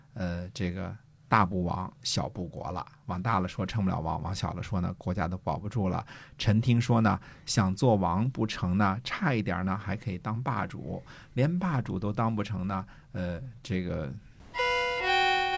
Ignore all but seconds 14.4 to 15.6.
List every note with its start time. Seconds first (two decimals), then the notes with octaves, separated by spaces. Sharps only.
14.55 B4 F5
15.02 F#4 G5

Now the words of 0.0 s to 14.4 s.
呃，这个大不亡，小不国了。往大了说称不了王，往小了说呢，国家都保不住了。臣听说呢，想做王不成呢，差一点呢还可以当霸主，连霸主都当不成呢，呃，这个